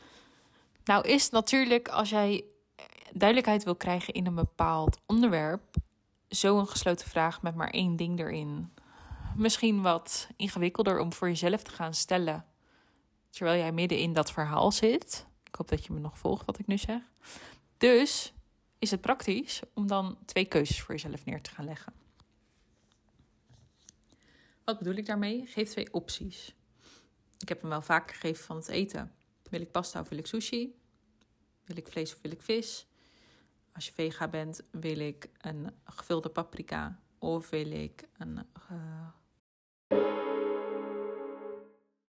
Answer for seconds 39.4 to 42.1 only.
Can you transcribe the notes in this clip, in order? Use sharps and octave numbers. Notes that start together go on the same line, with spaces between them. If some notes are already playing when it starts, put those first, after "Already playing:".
G#3 C#4 D#4 A4 B4